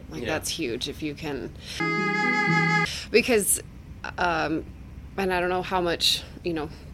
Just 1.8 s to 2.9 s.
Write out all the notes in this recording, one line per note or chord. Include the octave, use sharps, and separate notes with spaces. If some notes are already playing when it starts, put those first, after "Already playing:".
Already playing: E3 E4 G#4
G3
B3
E3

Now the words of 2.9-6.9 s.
because um and I don't know how much, you know,